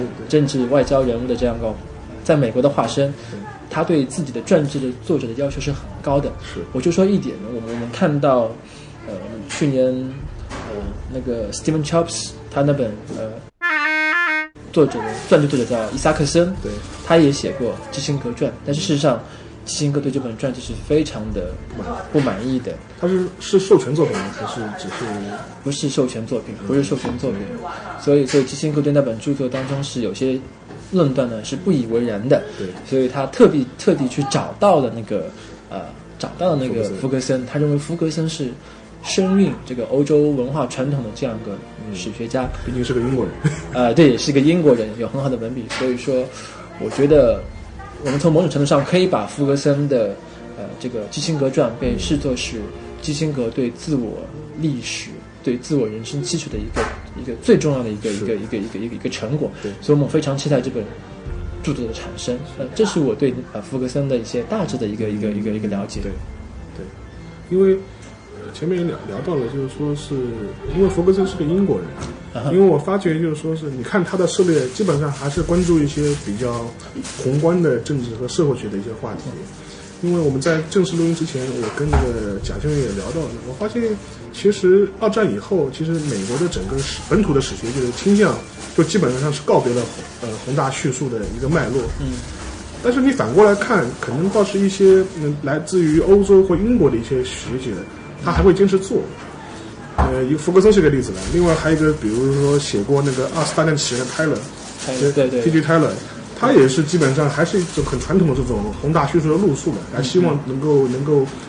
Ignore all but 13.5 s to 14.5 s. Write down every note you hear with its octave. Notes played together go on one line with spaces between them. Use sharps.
F4
D#4
D4
D#4
F4
D#4